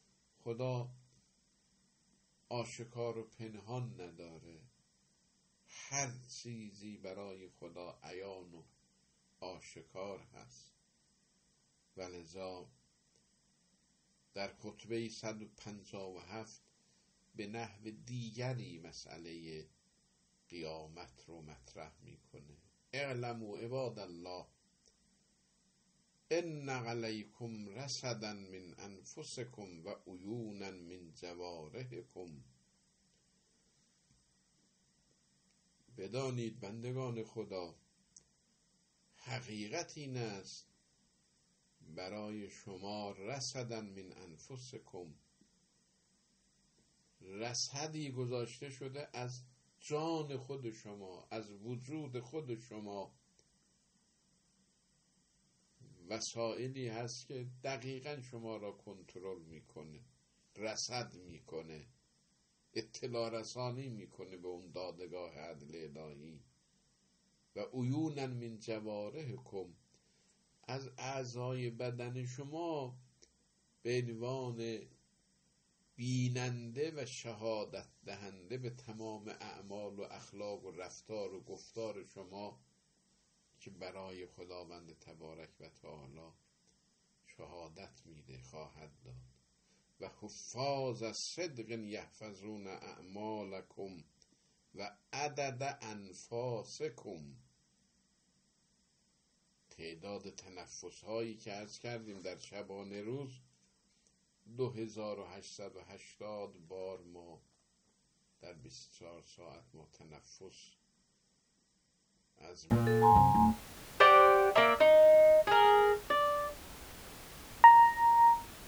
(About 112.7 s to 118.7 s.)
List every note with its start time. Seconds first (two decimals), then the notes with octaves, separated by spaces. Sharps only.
112.71 A#2
112.87 A4
113.02 G#5 A#5 C6
113.15 F#2 C3
113.34 D1
114.00 G4 C5 D5 F#5
114.55 A#3 D5 E5
114.80 D#4
115.47 G#4 A#4
116.10 D5
117.64 A#5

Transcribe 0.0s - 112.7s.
خدا آشکار و پنهان نداره. هر چیزی برای خدا عیان و آشکار هست. ولذا در خطبه 157 به نحو دیگری مسئله قیامت رو مطرح می‌کنه. اعلموا عباد الله ان علیکم رسدا من انفسکم و عیونا من جوارحکم. بدانید بندگان خدا حقیقت این است برای شما رسدن من انفسکم. رسدی گذاشته شده از جان خود شما از وجود خود شما. وسائلی هست که دقیقا شما را کنترل می‌کنه رسد می‌کنه اطلاع رسانی می‌کنه به اون دادگاه عدل الهی. و عیونا من جوارحکم. از اعضای بدن شما به عنوان بیننده و شهادت دهنده به تمام اعمال و اخلاق و رفتار و گفتار شما که برای خداوند تبارک و تعالی شهادت میده خواهد داد. و حفاظ صدق یحفظون اعمالکم و عدد انفاسکم. تعداد تنفس هایی که از کردیم در شبانه روز 2880 بار ما در 24 ساعت ما تنفس از